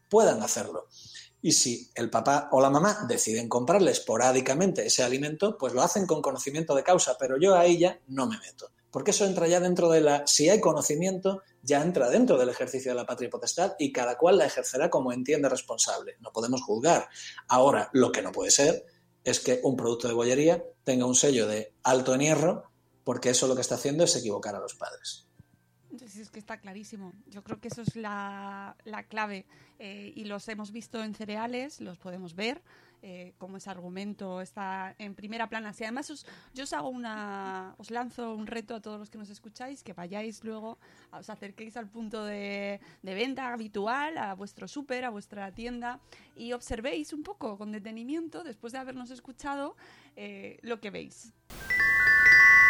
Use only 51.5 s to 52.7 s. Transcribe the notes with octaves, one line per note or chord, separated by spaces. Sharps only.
G6
B6
C#6 A6
F#6
A6
F#6
B6
A6
C#6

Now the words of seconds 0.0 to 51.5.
puedan hacerlo. Y si el papá o la mamá deciden comprarle esporádicamente ese alimento, pues lo hacen con conocimiento de causa, pero yo ahí ya no me meto. Porque eso entra ya dentro de la... Si hay conocimiento, ya entra dentro del ejercicio de la patria y potestad y cada cual la ejercerá como entiende responsable. No podemos juzgar. Ahora, lo que no puede ser es que un producto de bollería tenga un sello de alto en hierro, porque eso lo que está haciendo es equivocar a los padres. Entonces es que está clarísimo. Yo creo que eso es la, la clave. Eh, y los hemos visto en cereales, los podemos ver, eh, como ese argumento está en primera plana. Si además os, yo os hago una, os lanzo un reto a todos los que nos escucháis, que vayáis luego, os acerquéis al punto de, de venta habitual, a vuestro súper, a vuestra tienda, y observéis un poco con detenimiento, después de habernos escuchado, eh, lo que veis